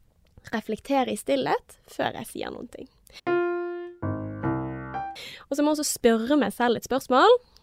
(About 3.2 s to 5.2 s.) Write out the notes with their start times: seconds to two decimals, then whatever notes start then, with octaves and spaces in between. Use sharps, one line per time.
3.27 F4
4.02 G#1
4.43 C2
4.94 G5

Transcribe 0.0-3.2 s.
Reflektere i stillhet før jeg sier noen ting.